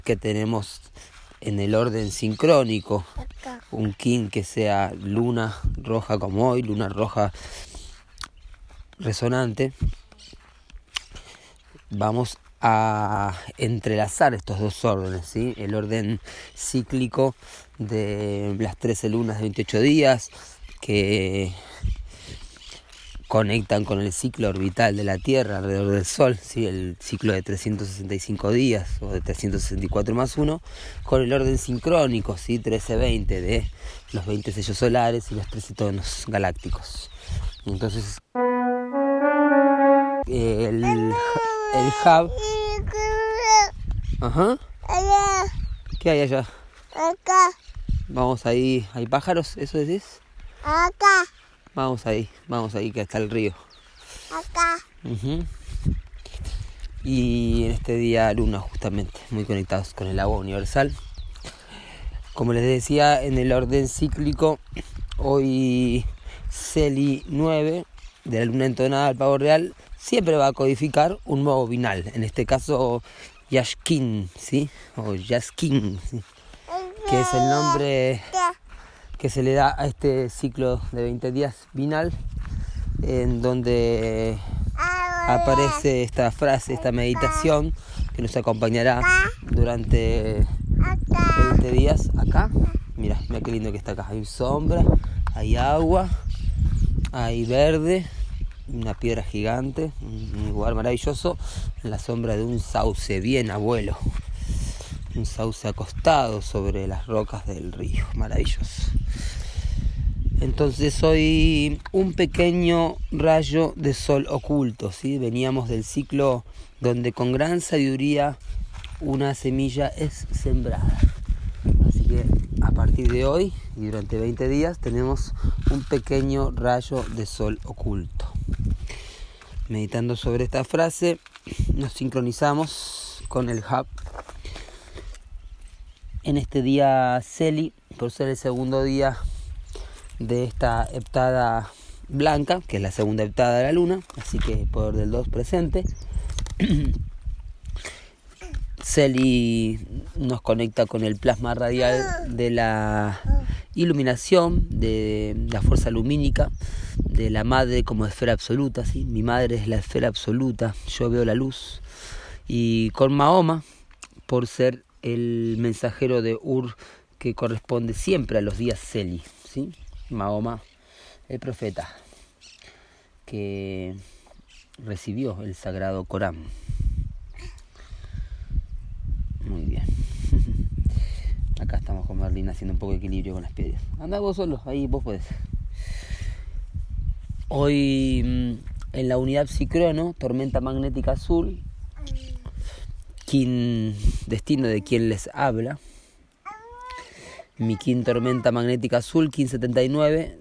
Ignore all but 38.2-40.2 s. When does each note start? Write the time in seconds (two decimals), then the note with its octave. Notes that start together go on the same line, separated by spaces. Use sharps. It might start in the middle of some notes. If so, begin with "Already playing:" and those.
38.35 B3
38.92 C#4
39.21 D4
39.49 C#4
39.78 C#4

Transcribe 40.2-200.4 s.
el, el hub Ajá. ¿Qué hay allá? Acá. Vamos ahí. ¿Hay pájaros? ¿Eso decís? Acá. Vamos ahí. Vamos ahí que está el río. Acá. Uh Y en este día luna justamente, muy conectados con el agua universal. Como les decía, en el orden cíclico, hoy Celi 9 de la luna entonada al pavo real siempre va a codificar un nuevo binal. En este caso Yashkin, ¿sí? O Yaskin, ¿sí? Que es el nombre que se le da a este ciclo de 20 días binal, en donde aparece esta frase, esta meditación que nos acompañará durante 20 días acá. Mira, mira qué lindo que está acá. Hay sombra, hay agua, hay verde, una piedra gigante, un lugar maravilloso, en la sombra de un sauce bien abuelo. Un sauce acostado sobre las rocas del río, maravilloso. Entonces soy un pequeño rayo de sol oculto, ¿sí? Veníamos del ciclo donde con gran sabiduría una semilla es sembrada. Así que a partir partir de hoy y durante 20 días tenemos un pequeño rayo de sol oculto. Meditando sobre esta frase, nos sincronizamos con el hub. En este día Celi, por ser el segundo día de esta heptada blanca, que es la segunda heptada de la luna, así que poder del 2 presente. Celi nos conecta con el plasma radial de la iluminación, de la fuerza lumínica, de la madre como esfera absoluta. ¿sí? Mi madre es la esfera absoluta, yo veo la luz. Y con Mahoma, por ser el mensajero de Ur que corresponde siempre a los días Celi. ¿sí? Mahoma, el profeta, que recibió el sagrado Corán. Muy bien. Acá estamos con Merlin haciendo un poco de equilibrio con las piedras. Anda vos solo, ahí vos podés. Hoy mm, en la unidad psicrono, tormenta magnética azul, quien, destino de quien les habla. Mi quinta tormenta magnética azul 1579,